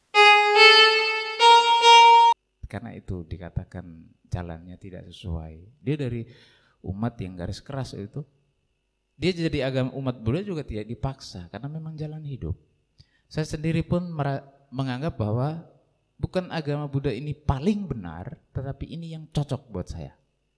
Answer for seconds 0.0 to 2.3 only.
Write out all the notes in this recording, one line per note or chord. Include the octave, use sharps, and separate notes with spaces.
G#4
A4
A#4
A#4